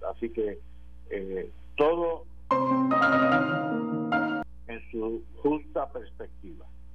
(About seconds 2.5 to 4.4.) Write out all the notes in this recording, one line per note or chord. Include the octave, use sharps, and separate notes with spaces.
C3 C5 C6
C4
C4 D#5 D#6
F5 F6
C3 D#5 D#6
D#5 D#6
D#3 F5 F6
D#3
A#3
D#3
D#4 F5 F6